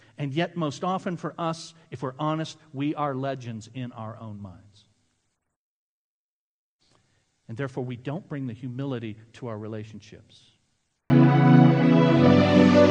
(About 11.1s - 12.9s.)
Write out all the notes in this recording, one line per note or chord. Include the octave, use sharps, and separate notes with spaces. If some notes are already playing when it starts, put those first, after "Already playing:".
Already playing: C#3 E3 B3 E4
F#5
E5
G2 F#3 B3 D4 D5